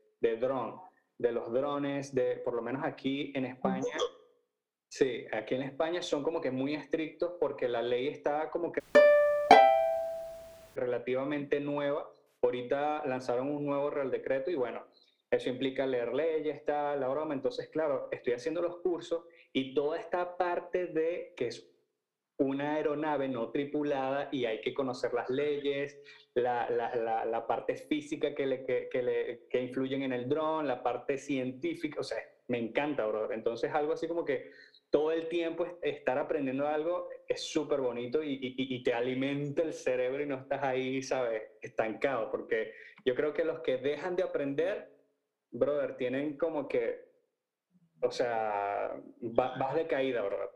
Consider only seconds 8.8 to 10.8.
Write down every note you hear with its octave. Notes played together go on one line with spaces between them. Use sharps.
D5
E5 G5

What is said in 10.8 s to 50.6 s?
relativamente nueva. Ahorita lanzaron un nuevo Real Decreto y bueno, eso implica leer leyes, está la broma. Entonces, claro, estoy haciendo los cursos y toda esta parte de que es una aeronave no tripulada y hay que conocer las leyes, la, la, la, parte física que, le, que, le, que, influyen en el dron, la parte científica, o sea, me encanta, bro. Entonces, algo así como que todo el tiempo estar aprendiendo algo es súper bonito y, y, y, te alimenta el cerebro y no estás ahí, ¿sabes?, estancado, porque yo creo que los que dejan de aprender, brother, tienen como que o sea, vas de caída, ¿verdad?